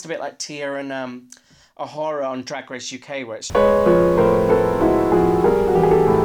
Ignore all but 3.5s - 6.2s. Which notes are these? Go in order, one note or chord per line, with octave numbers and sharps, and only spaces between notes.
G#3 B4 C#5
F3 B4 C#5
A2 A#4 C5
A2 A4 B4
G#3 E4 F#4
F3 F#4 G#4
G3 G#4 A#4
F#4
E3 G4
G#4
G4 A4
A2